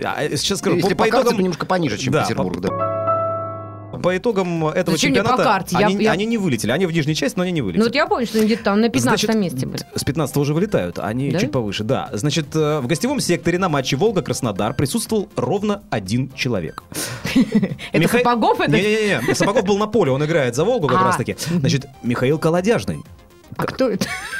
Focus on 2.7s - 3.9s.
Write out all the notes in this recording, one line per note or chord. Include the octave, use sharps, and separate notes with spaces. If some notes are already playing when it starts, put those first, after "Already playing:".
Already playing: G#2 F3 G#3 C#5 C#6
E5 E6
E5 E6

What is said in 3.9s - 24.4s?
по- по итогам этого Зачем мне по чемпионата карте? Я- они, я- они не вылетели. Они в нижней части, но они не вылетели. Ну вот я помню, что они где-то там на 15 Значит, месте были. С 15 уже вылетают, а они Да? чуть повыше, да. Значит, э, в гостевом секторе на матче Волга-Краснодар присутствовал ровно один человек. Это Сапогов? Не-не-не, Сапогов был на поле, он играет за Волгу как А. раз таки. Значит, Михаил Колодяжный А кто это?